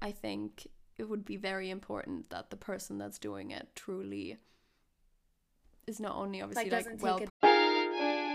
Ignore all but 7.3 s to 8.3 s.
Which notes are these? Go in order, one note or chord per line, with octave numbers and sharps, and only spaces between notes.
D#4 F4 G4 G#4 A#4 F5
D4 G#5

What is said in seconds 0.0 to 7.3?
I think it would be very important that the person that's doing it truly is not only obviously Like, like, well advantage.